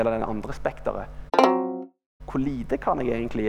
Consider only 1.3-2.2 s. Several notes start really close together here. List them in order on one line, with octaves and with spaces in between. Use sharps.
F3 C4 F#3